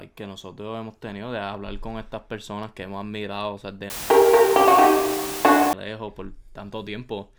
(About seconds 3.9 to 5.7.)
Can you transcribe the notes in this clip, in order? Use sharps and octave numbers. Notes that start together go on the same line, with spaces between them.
G4 A#4
G4 A#4
G4
F#4
D#4 G4
D4 F#4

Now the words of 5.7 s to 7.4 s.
lejos por tanto tiempo.